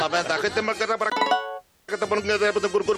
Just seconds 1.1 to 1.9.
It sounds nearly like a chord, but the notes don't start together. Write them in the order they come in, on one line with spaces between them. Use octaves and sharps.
B4 A4 B5 C#5 F#5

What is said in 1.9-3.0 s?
que te pongan de curcur